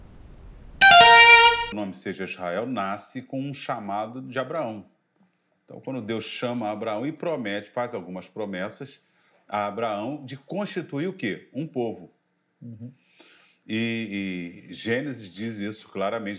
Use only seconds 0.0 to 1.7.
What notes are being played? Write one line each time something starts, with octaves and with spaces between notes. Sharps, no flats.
G5
F5
A#4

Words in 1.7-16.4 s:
nome seja Israel, nasce com um chamado de Abraão. Então, quando Deus chama Abraão e promete, faz algumas promessas a Abraão de constituir o quê? Um povo. Uhum. E, e, Gênesis diz isso claramente,